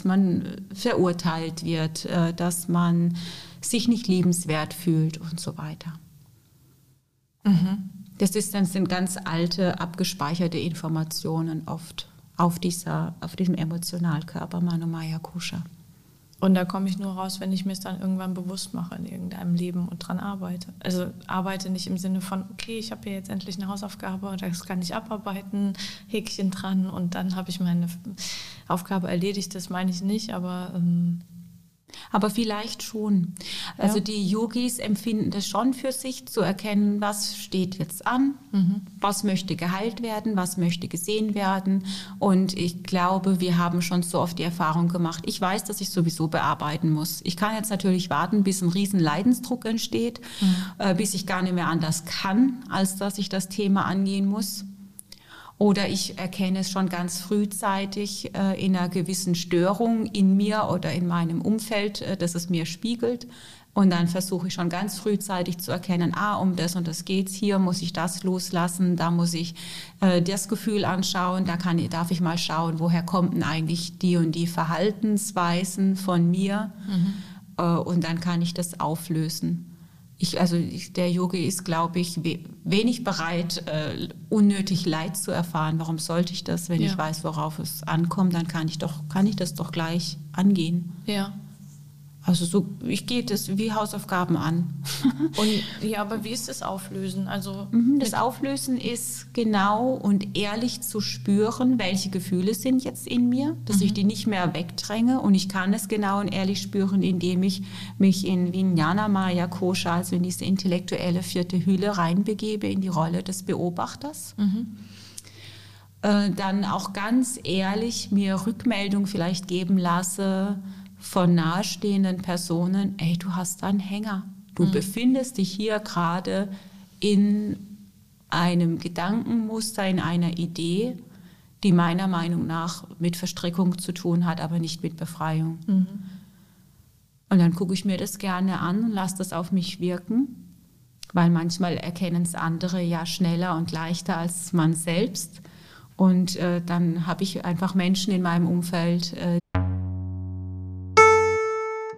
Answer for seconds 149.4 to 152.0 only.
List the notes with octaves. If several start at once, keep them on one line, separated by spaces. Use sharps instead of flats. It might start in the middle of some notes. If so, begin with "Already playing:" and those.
F#2
A4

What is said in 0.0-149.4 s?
man verurteilt wird, äh, dass man sich nicht liebenswert fühlt und so weiter. Mhm. Das ist, dann sind ganz alte, abgespeicherte Informationen oft auf, dieser, auf diesem Emotionalkörper Manomaya Kusha. Und da komme ich nur raus, wenn ich mir es dann irgendwann bewusst mache in irgendeinem Leben und dran arbeite. Also arbeite nicht im Sinne von, okay, ich habe hier jetzt endlich eine Hausaufgabe und das kann ich abarbeiten, Häkchen dran und dann habe ich meine Aufgabe erledigt. Das meine ich nicht, aber ähm, aber vielleicht schon. Also ja. die Yogis empfinden das schon für sich, zu erkennen, was steht jetzt an, mhm. was möchte geheilt werden, was möchte gesehen werden. Und ich glaube, wir haben schon so oft die Erfahrung gemacht, ich weiß, dass ich sowieso bearbeiten muss. Ich kann jetzt natürlich warten, bis ein riesen Leidensdruck entsteht, mhm. äh, bis ich gar nicht mehr anders kann, als dass ich das Thema angehen muss. Oder ich erkenne es schon ganz frühzeitig äh, in einer gewissen Störung in mir oder in meinem Umfeld, äh, dass es mir spiegelt. Und dann versuche ich schon ganz frühzeitig zu erkennen, ah, um das und das geht's. Hier muss ich das loslassen, da muss ich äh, das Gefühl anschauen, da kann, darf ich mal schauen, woher kommen eigentlich die und die Verhaltensweisen von mir. Mhm. Äh, und dann kann ich das auflösen ich, also ich, der Yogi ist, glaube ich, wenig bereit, äh, unnötig Leid zu erfahren. Warum sollte ich das, wenn ja. ich weiß, worauf es ankommt? Dann kann ich doch, kann ich das doch gleich angehen. Ja. Also so, ich gehe das wie Hausaufgaben an. und ja, aber wie ist das Auflösen? Also mhm, das Auflösen ist genau und ehrlich zu spüren, welche Gefühle sind jetzt in mir, dass mhm. ich die nicht mehr wegdränge und ich kann es genau und ehrlich spüren, indem ich mich in Vijnana Maya Kosha, also in diese intellektuelle vierte Hülle reinbegebe in die Rolle des Beobachters. Mhm äh, dann auch ganz ehrlich mir Rückmeldung vielleicht geben lasse, von nahestehenden Personen, ey, du hast einen Hänger. Du mhm. befindest dich hier gerade in einem Gedankenmuster, in einer Idee, die meiner Meinung nach mit Verstrickung zu tun hat, aber nicht mit Befreiung. Mhm. Und dann gucke ich mir das gerne an und lasse das auf mich wirken, weil manchmal erkennen es andere ja schneller und leichter als man selbst. Und äh, dann habe ich einfach Menschen in meinem Umfeld, äh,